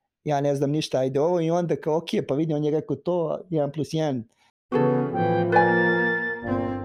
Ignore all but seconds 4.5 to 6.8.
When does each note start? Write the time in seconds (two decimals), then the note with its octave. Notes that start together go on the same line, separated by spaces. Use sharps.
4.72 C#3 E3 B3 F#4 G#4 A4
5.13 A2 E3 F3 G5
5.52 A#3 B4 D5 G#5 A6
6.43 G1 A#2 C4